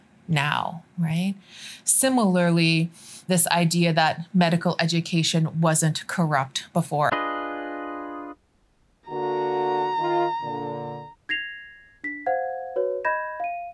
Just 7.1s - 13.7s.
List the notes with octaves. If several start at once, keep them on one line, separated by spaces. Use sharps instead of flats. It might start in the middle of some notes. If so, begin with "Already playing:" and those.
D4 F4 G#4 B4 D#5
D3 A#3 F#4 A#5
D#3 F4
A#2 D3
G#6 A#6 C7 F7
D4 B6
C5 F5 F#5 G#6
F#4 B4 C#5
D#5 B5 G6 G#6 A#6 E7
F5 D#7